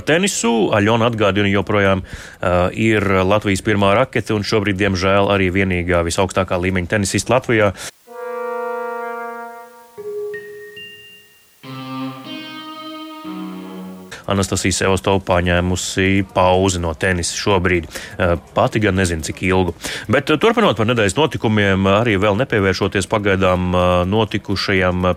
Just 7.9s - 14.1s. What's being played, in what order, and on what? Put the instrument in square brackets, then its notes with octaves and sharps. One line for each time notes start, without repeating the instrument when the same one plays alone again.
[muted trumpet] A#3 [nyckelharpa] B4
[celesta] G#4
A#6
F7
[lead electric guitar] C3
D#4
F#2